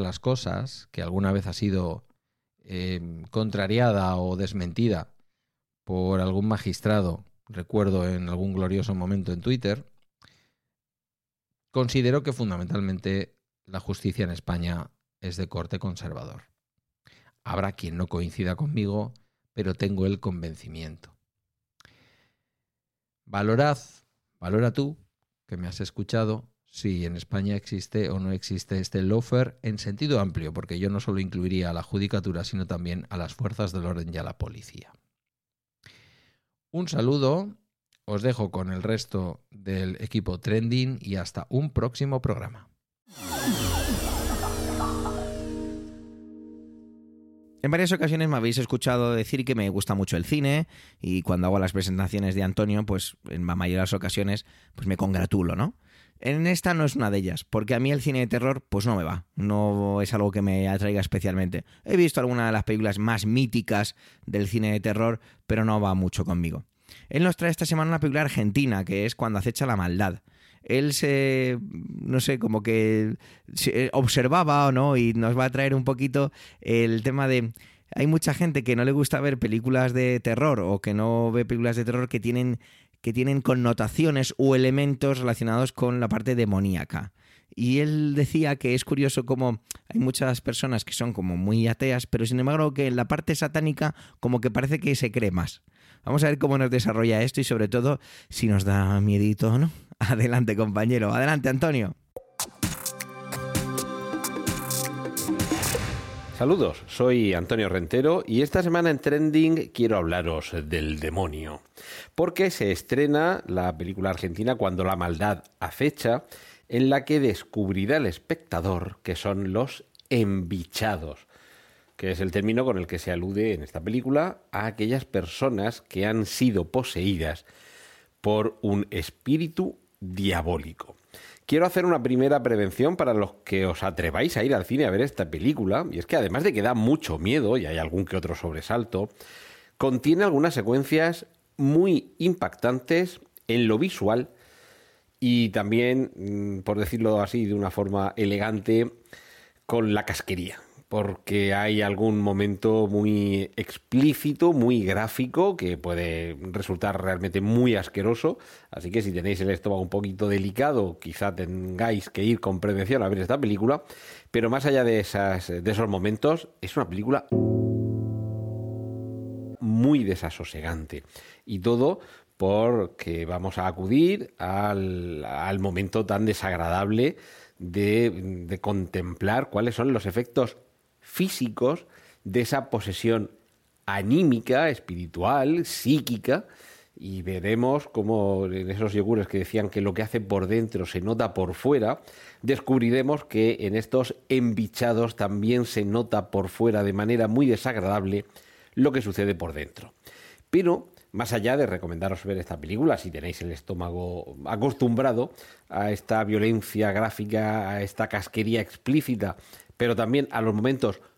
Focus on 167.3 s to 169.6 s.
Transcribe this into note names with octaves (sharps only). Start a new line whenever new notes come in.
F2 A2 F#3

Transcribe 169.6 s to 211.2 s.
muy desasosegante. Y todo porque vamos a acudir al, al momento tan desagradable de, de contemplar cuáles son los efectos físicos de esa posesión anímica, espiritual, psíquica, y veremos cómo en esos yogures que decían que lo que hace por dentro se nota por fuera, descubriremos que en estos embichados también se nota por fuera de manera muy desagradable lo que sucede por dentro. Pero más allá de recomendaros ver esta película, si tenéis el estómago acostumbrado a esta violencia gráfica, a esta casquería explícita, pero también a los momentos